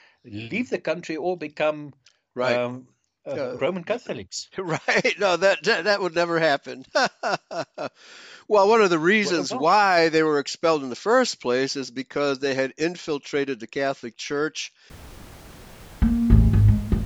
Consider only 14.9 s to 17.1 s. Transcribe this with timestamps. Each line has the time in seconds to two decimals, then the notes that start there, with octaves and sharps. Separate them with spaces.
16.02 A#3
16.30 A1 E2
16.53 G#1
16.68 G#3
16.92 G2